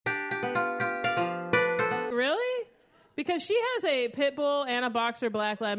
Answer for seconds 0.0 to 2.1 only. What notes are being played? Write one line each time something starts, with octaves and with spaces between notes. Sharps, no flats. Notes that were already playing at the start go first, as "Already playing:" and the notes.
D4 G4
G4
B3
F4
F4 G4
D5 F5
F3
D4 B4 D5
A4 C5
B3